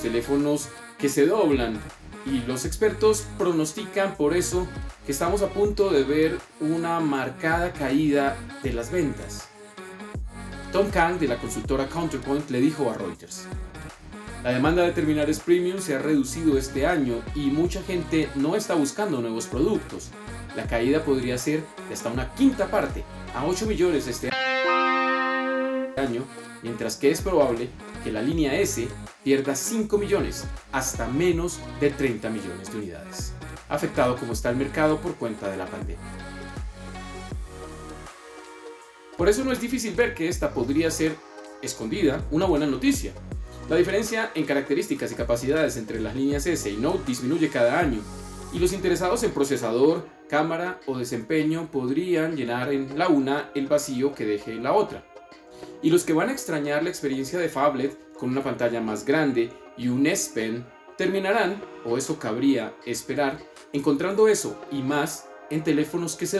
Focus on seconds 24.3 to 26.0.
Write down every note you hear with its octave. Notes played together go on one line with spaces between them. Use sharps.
C4
F4 A#5 D#6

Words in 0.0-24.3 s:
teléfonos que se doblan, y los expertos pronostican por eso que estamos a punto de ver una marcada caída de las ventas. Tom Kang de la consultora Counterpoint le dijo a Reuters, la demanda de terminales premium se ha reducido este año y mucha gente no está buscando nuevos productos. La caída podría ser de hasta una quinta parte, a 8 millones este